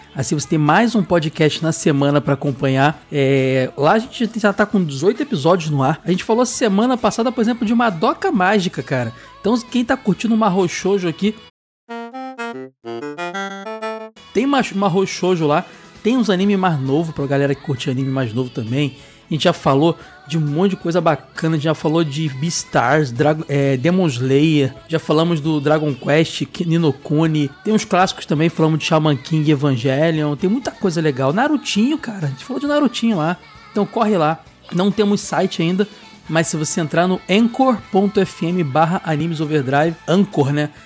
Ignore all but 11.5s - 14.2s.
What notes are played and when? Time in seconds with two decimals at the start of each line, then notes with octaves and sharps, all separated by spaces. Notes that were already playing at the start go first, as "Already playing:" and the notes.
11.89 A#3
12.13 C4
12.38 A#3
12.53 C3
12.85 A#2
13.01 D3
13.18 F3
13.34 G3
13.50 G3
13.65 A3
13.82 A3
13.99 A3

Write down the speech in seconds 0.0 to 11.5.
Assim você tem mais um podcast na semana para acompanhar. É, lá a gente já tá com 18 episódios no ar. A gente falou semana passada, por exemplo, de Madoka Mágica, cara. Então quem tá curtindo uma Shoujo aqui,